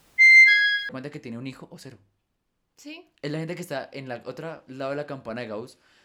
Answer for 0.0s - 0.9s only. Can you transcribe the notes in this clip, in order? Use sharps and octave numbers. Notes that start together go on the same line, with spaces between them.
C7
G#6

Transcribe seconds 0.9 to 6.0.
cuenta que tiene un hijo o cero. Sí, Es la gente que está en la otra lado de la campana de Gauss,